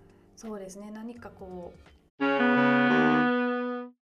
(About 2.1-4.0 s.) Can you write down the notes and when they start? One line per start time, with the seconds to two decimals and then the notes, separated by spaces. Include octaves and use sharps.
2.20 C#3 C#4
2.38 B3
2.55 C#3
2.89 D#2